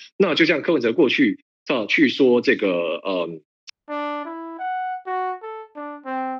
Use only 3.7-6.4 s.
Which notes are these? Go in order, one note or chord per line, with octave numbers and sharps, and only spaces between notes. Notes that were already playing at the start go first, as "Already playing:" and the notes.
D4
E4
F#5
F#4
A4
D4
C4